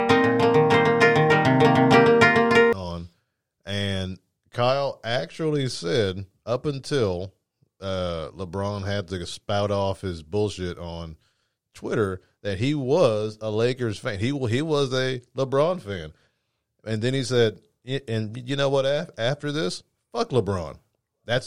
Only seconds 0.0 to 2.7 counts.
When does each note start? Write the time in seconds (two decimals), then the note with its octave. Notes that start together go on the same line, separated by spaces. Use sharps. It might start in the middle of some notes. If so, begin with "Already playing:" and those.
Already playing: G3 A#3
0.09 C4 D#4 A#4 D#5
0.24 A#2
0.39 F3 A#3
0.54 D#3
0.70 G3 A#3 D#4 C5
0.85 A#3
1.00 F4 A#4 D#5
1.16 D#3
1.30 G3 D#4 A#4
1.45 C3
1.60 D#3 A#3
1.75 C3
1.91 G3 A#3 G4
2.06 A#3
2.21 F4 A#4
2.36 A#3
2.51 F4 A#4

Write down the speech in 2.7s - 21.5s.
on. And Kyle actually said up until uh, LeBron had to spout off his bullshit on Twitter that he was a Lakers fan. He he was a LeBron fan. And then he said, and you know what? After this, fuck LeBron. That's